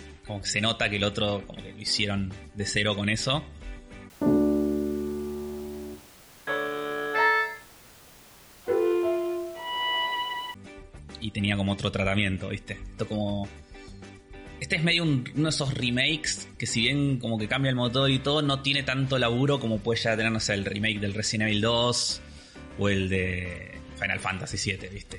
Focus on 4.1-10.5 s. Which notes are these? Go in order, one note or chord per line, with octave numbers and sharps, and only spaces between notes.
D2 D4
D3 B4 C#5 D5 G#6
A4 D5 E5 A#5 A6 C7
F4 G4 A4 B4
E5
B5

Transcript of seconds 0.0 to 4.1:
como que se nota que el otro, como que lo hicieron de cero con eso.